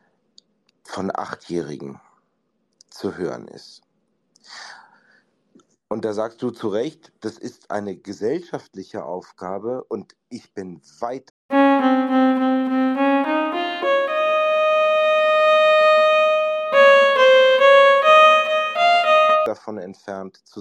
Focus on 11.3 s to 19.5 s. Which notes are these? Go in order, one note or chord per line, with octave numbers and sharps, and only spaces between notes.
C#4
C4
C4
C4
C4
C#4
D#4
F4
C#5
D#5
C#5
C5
C#5
D#5
D#5
F5
D#5